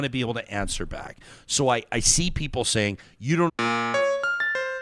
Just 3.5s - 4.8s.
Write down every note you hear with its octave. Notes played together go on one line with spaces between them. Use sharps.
A#2
C#5
F6
A6
C5